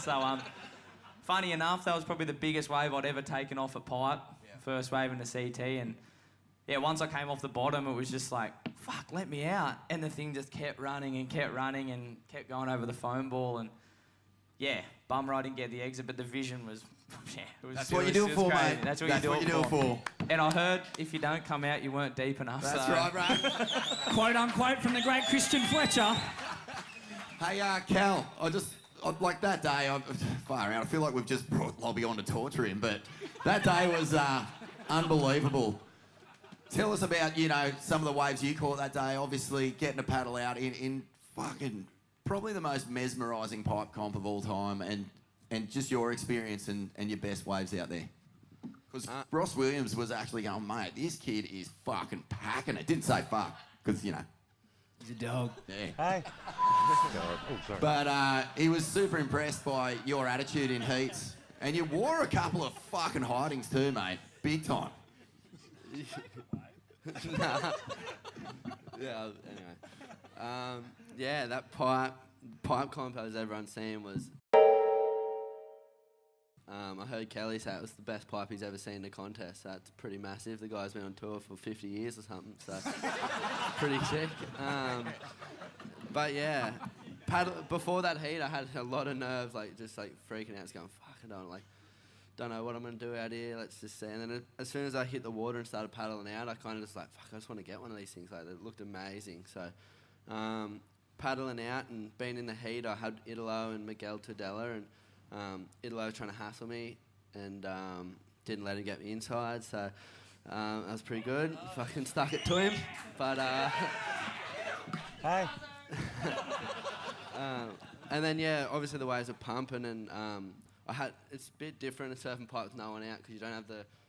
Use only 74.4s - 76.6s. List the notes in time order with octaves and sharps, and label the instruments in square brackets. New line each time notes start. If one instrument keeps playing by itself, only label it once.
[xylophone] A4 A#4 C#5 D#5 G5 A#5